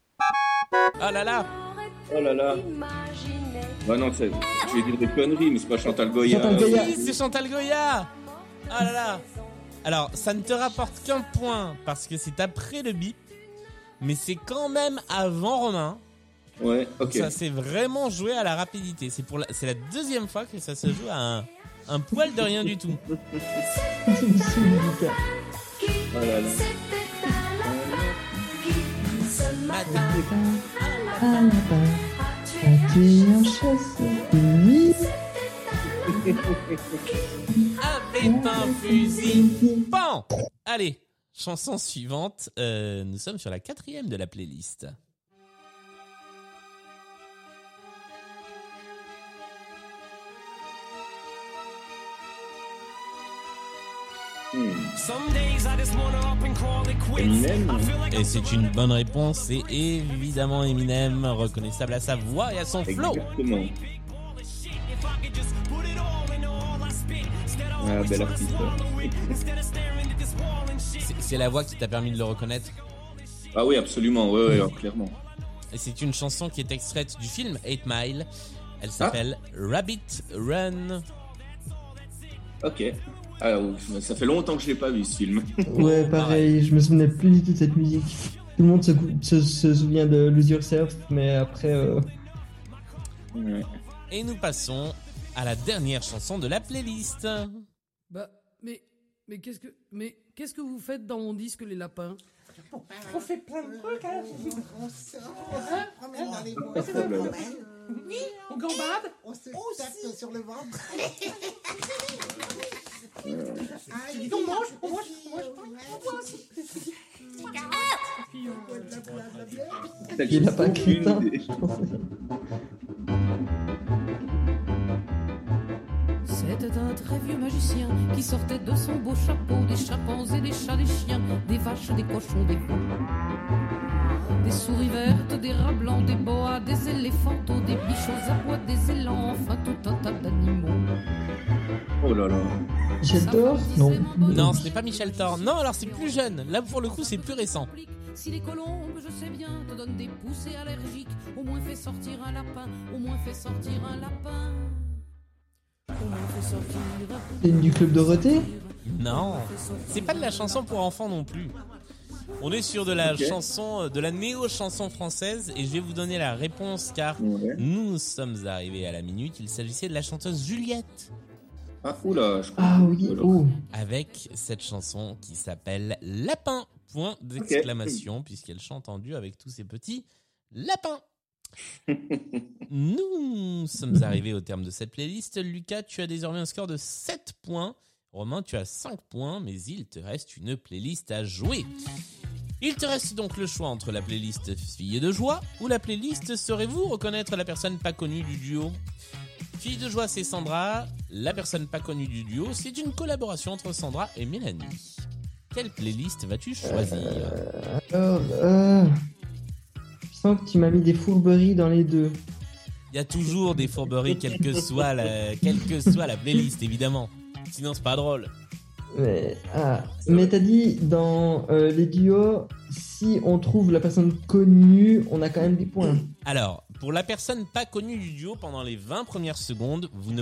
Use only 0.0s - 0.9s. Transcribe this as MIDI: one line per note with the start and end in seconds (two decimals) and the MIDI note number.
0.20 0.29 79
0.20 0.29 80
0.20 0.29 86
0.20 0.29 88
0.33 0.62 80
0.33 0.62 85
0.73 0.87 66
0.73 0.87 71
0.73 0.87 73
0.73 0.87 83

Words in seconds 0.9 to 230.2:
Oh là là Oh là là. Bah non, c'est- je vais dire des conneries, mais c'est pas Chantal Goya. Chantal Goya. Oui, c'est Chantal Goya Ah là là Alors, ça ne te rapporte qu'un point parce que c'est après le bip, mais c'est quand même avant Romain. Ouais, ok. Ça s'est vraiment joué à la rapidité. C'est pour la, c'est la deuxième fois que ça se joue à un, un poil de rien du tout. Oh là là. C'était un fusil. Pan Allez, chanson suivante. Euh, nous sommes sur la quatrième de la playlist. Eminem. Et c'est une bonne réponse, c'est évidemment Eminem, reconnaissable à sa voix et à son flow. Exactement. Ah, bel artiste. C'est- C'est la voix qui t'a permis de le reconnaître. Ah oui, absolument, ouais, ouais, ouais, clairement. Et c'est une chanson qui est extraite du film 8 Mile. Elle s'appelle Rabbit Run. Ok. Alors, ça fait longtemps que je l'ai pas vu ce film. Ouais, pareil, je me souvenais plus du tout de cette musique. Tout le monde se, se, se souvient de Lose Yourself, mais après, euh, Ouais. Et nous passons à la dernière chanson de la playlist. Bah, mais, mais qu'est-ce que, mais qu'est-ce que vous faites dans mon disque, les lapins? On fait plein de trucs, hein. On se promène dans les bois. Oui, On gambade. On se tape sur le ventre. On mange, on mange, on mange, on mange. On boit de C'était un très vieux magicien qui sortait de son beau chapeau des chimpanzés, des chats, des chiens, des vaches, des cochons, des veaux. Des souris vertes, des rats blancs, des boas, des éléphantos, des bichots à bois, des élans, enfin tout un tas d'animaux. Oh là là. Michel Thor Non. Non, ce n'est pas Michel Thor. Non, alors c'est plus jeune. Là, pour le coup, c'est plus récent. Si les colombes, je sais bien, te donnent des poussées allergiques, au moins fais sortir un lapin, au moins fais sortir un lapin. C'est une du Club Dorothée Non, c'est pas de la chanson pour enfants non plus. On est sur de la chanson, de la néo-chanson française et je vais vous donner la réponse car Ouais. nous sommes arrivés à la minute. Il s'agissait de la chanteuse Juliette Ah, oula, je Ah oui, oh. avec cette chanson qui s'appelle Lapin. Point d'exclamation puisqu'elle chante en duo avec tous ses petits lapins. Nous sommes arrivés au terme de cette playlist. Lucas, tu as désormais un score de 7 points. Romain, tu as 5 points, mais il te reste une playlist à jouer. Il te reste donc le choix entre la playlist Fille de joie ou la playlist Saurez-vous reconnaître la personne pas connue du duo? Fille de joie, c'est Sandra. La personne pas connue du duo, c'est une collaboration entre Sandra et Mélanie. Quelle playlist vas-tu choisir? Euh, je sens que tu m'as mis des fourberies dans les deux. Il y a toujours des fourberies, quelle que soit la, quelle que soit la playlist, évidemment. Sinon, c'est pas drôle. Mais, ah, mais t'as dit dans euh, les duos, si on trouve la personne connue, on a quand même des points. Alors, pour la personne pas connue du duo, pendant les 20 premières secondes, vous ne